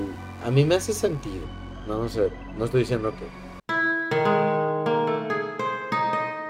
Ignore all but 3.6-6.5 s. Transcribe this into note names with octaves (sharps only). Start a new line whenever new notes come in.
E4
D#3
G#3
A#3
A3
G#4
C5
D#4
D#5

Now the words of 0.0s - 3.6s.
a mí me hace sentido. no sé, no estoy diciendo que,